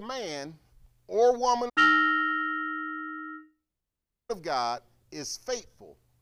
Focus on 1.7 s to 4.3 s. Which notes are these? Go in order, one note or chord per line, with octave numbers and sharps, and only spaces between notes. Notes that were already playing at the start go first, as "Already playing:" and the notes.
D#4 E6 F6 A#6 F7 G7